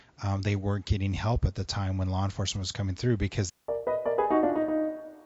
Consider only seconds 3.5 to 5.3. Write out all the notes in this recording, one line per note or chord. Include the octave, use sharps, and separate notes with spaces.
A#4 D5
B4 D#5
A#4 D5
G#4 B4
D#4 F#4
D4 F4
D#4
D#4